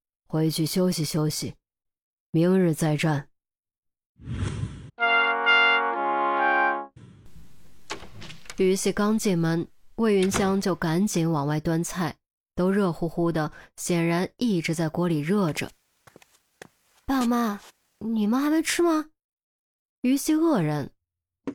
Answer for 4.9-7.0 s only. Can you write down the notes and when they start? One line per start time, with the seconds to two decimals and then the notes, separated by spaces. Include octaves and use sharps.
5.01 A#3 C#4 F#4 F5
5.47 F5
5.92 G#3 C#4 F4
6.38 G5